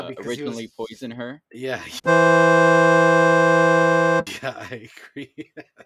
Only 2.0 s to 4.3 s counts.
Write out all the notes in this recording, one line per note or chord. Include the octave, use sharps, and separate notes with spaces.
E3 C5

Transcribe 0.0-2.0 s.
uh, because he originally was- poison her, Yeah,